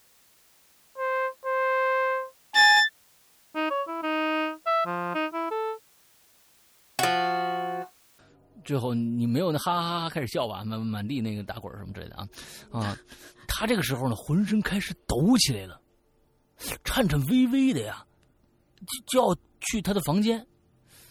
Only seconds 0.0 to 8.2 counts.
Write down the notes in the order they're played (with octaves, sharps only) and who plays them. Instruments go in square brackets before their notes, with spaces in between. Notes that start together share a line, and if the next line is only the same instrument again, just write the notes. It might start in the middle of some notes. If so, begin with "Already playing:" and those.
[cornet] C5
C5
[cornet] G#5 [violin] A6
[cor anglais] D#4
C#5
E4
D#4
E5
F3
D#4
E4
A4
[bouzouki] F3 F#4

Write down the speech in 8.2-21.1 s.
最后你没有那哈哈哈开始笑吧，满满地那个打滚什么之类的啊啊！他这个时候呢，浑身开始抖起来了，颤颤巍巍的呀，就就要去他的房间。